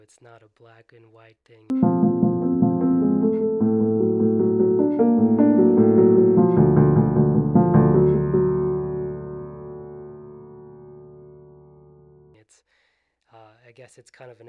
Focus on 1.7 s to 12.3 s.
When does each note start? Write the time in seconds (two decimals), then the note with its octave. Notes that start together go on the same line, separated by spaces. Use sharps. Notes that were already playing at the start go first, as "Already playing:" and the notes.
Already playing: C4
1.82 F3
2.03 F3
2.23 F3
2.42 C4
2.62 F3
2.81 C4
3.01 G#3
3.21 A3
3.41 A3
3.60 A2
3.80 A2
4.00 F#3
4.19 A2
4.39 F#3
4.59 F#3
4.79 D4
4.99 A#3
5.17 A2
5.38 D4
5.58 F#3
5.77 A2
5.98 F#3
6.17 F#3
6.37 F3
6.57 D2
6.77 D2
6.96 D2
7.16 D2
7.35 D2
7.55 F3
7.74 D2
7.94 F#3
8.15 F#3
8.33 F#3